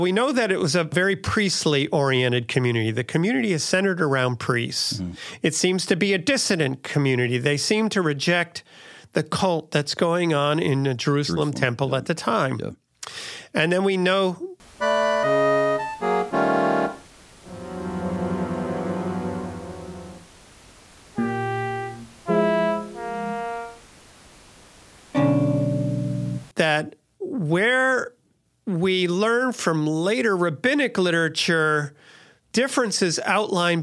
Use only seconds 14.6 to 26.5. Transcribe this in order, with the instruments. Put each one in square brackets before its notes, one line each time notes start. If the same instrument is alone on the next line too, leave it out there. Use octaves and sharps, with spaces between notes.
[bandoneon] A3 D5 B5 F#6
C#3 D#5
A5
F#3 A#3 G#4
D#3 G3 A3 C#4 F4
[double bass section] E2 G2 F3 F#3
[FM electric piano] A#2 [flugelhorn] G4
[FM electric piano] F3 G#3 [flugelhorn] E4
[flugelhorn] A#3
[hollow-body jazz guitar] B1 D3 C#4 D4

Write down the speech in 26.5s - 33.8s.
that where we learn from later rabbinic literature differences outlined